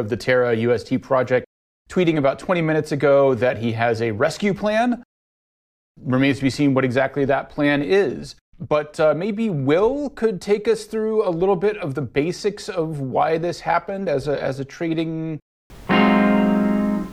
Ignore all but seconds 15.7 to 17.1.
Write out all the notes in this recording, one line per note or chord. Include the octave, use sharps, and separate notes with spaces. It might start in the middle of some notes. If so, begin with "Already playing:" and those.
F#3 G#3 B3 C4 D#4 F4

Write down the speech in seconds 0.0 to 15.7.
of the Terra UST project, tweeting about 20 minutes ago that he has a rescue plan. Remains to be seen what exactly that plan is. But uh, maybe Will could take us through a little bit of the basics of why this happened as a, as a trading